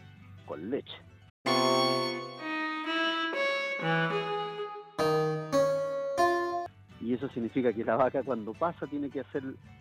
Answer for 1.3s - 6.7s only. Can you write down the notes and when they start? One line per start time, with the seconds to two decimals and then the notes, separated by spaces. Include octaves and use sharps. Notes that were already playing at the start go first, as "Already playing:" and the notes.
1.46 C3 B3 F4 C#6
2.41 D#4
2.86 E4
3.35 C#5
3.82 E3
4.13 G#4
4.99 D#3
5.53 C#4
6.18 F4